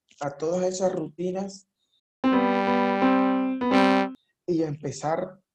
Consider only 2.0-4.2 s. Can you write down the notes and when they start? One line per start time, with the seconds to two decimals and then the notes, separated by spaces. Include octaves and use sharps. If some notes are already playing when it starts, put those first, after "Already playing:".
2.24 C4
2.33 G3 B3
2.67 B3
3.02 C4
3.61 B3
3.71 G3 C4